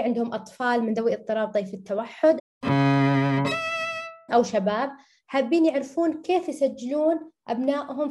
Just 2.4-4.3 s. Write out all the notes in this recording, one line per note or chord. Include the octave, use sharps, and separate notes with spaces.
C#3
E5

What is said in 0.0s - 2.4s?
عندهم أطفال من ذوي اضطراب طيف التوحد